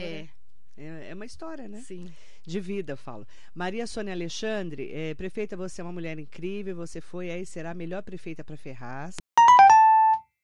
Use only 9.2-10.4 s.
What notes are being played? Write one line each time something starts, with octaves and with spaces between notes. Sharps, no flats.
A#5
B5
G5
A5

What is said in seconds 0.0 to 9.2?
É. É, é uma história, né? Sim. De vida, eu falo. Maria Sônia Alexandre, é, prefeita, você é uma mulher incrível, você foi aí, será a melhor prefeita para Ferraz.